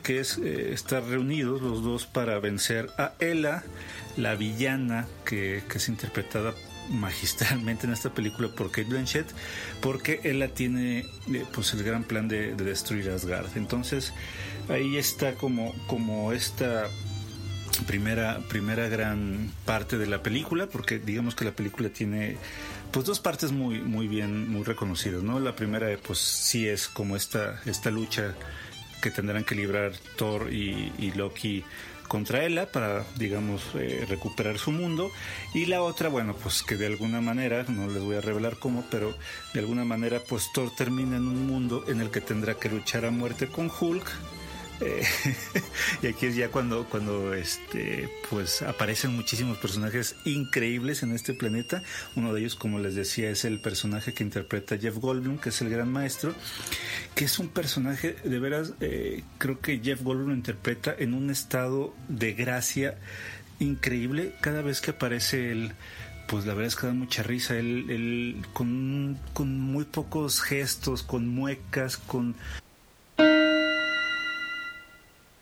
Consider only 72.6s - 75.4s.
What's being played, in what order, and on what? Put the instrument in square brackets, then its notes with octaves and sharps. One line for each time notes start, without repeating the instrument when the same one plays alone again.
[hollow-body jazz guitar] D#4 [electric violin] F6 B6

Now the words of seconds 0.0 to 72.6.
que es eh, estar reunidos los dos para vencer a Ella, la villana que, que es interpretada magistralmente en esta película por Kate Blanchett, porque Ella tiene eh, pues el gran plan de, de, destruir Asgard. Entonces ahí está como, como esta primera, primera gran parte de la película, porque digamos que la película tiene pues dos partes muy, muy bien, muy reconocidas, ¿no? La primera, pues sí es como esta, esta lucha que tendrán que librar Thor y, Loki contra Ella para, digamos, eh, recuperar su mundo. Y la otra, bueno, pues que de alguna manera, no les voy a revelar cómo, pero de alguna manera, pues Thor termina en un mundo en el que tendrá que luchar a muerte con Hulk y aquí es ya cuando, cuando este, pues aparecen muchísimos personajes increíbles en este planeta. Uno de ellos, como les decía, es el personaje que interpreta Jeff Goldblum, que es el gran maestro, que es un personaje, de veras, eh, creo que Jeff Goldblum interpreta en un estado de gracia increíble cada vez que aparece él pues la verdad es que da mucha risa. Él, él con, con, muy pocos gestos, con muecas, con